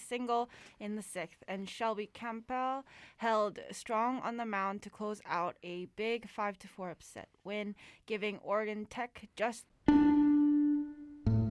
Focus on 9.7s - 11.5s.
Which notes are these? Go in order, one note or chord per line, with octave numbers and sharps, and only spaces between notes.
D4
A2